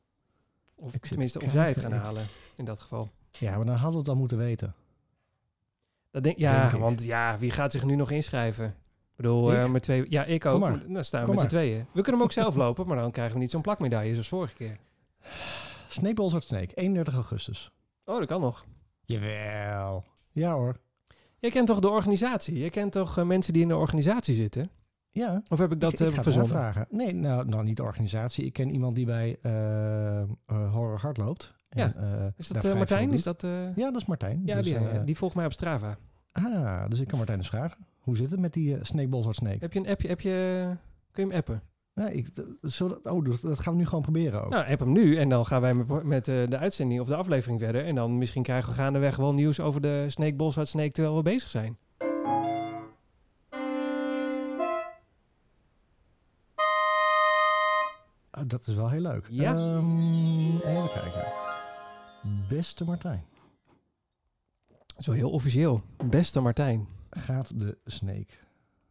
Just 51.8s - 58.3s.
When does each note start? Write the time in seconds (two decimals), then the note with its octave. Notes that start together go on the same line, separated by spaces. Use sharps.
52.01 D4 E4 C5
52.25 A2 C#3 G#5
52.42 F5
53.53 C4 D4
54.58 F4 E5
56.59 D#5 C6 D#6